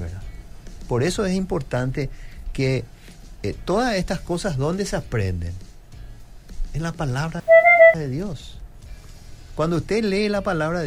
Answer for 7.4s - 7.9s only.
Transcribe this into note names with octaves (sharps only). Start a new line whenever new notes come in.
E5
F5
E5